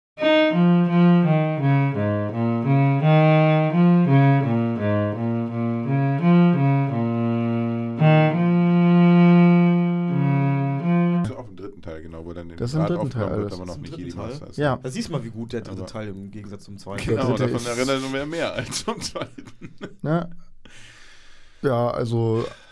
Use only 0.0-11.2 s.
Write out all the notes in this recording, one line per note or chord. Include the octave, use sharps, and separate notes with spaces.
D#4
F3
F3
D#3
C#3
G#2
A#2
C#3
D#3
F3
C#3
A#2
G#2
A#2
A#2
C#3
F3
C#3
A#2
D#3
F3
C#3
F3